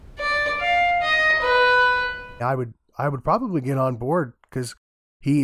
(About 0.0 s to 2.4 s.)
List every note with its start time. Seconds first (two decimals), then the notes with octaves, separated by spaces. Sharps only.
0.19 D5
0.61 F5
1.01 D#5
1.42 B4